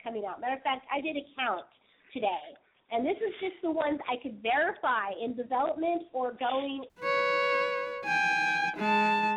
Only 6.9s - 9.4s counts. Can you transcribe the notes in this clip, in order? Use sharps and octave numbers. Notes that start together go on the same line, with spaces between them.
B4 C#5
G5 G#5
G#3 A5